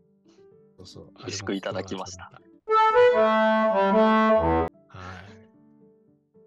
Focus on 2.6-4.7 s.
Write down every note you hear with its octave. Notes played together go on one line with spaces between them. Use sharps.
A4
B4
A3
G3
A3
E2